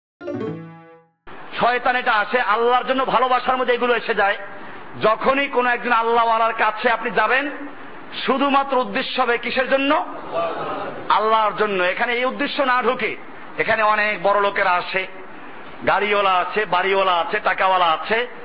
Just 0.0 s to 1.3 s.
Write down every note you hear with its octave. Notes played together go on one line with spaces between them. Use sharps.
F4
D4
B2
A3
E3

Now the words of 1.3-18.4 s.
শয়তান এটা আসে আল্লাহর জন্য ভালোবাসার মধ্যে এগুলো এসে যায়। যখনই কোনো একজন আল্লাহওয়ালার কাছে আপনি যাবেন, শুধুমাত্র উদ্দেশ্য হবে কিসের জন্য? আল্লাহর জন্য। এখানে এই উদ্দেশ্য না ঢুকে এখানে অনেক বড় লোকেরা আসে। গাড়িওয়ালা আছে, বাড়িওয়ালা আছে, টাকাওয়ালা আছে।